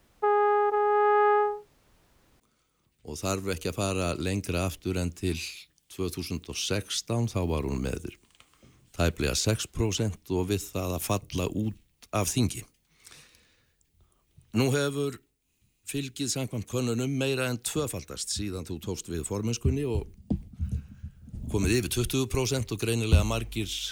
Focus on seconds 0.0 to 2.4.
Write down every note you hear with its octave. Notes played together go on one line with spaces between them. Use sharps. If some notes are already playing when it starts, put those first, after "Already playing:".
G#4
G#4